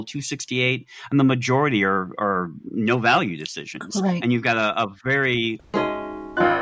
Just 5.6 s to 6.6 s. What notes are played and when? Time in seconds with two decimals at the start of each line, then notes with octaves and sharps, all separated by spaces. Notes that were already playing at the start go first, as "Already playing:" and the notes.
5.74 G#3 C#4 D#4 F#4 D#5 E5
6.37 G#1 C#4 F4 D#5 C6 F#6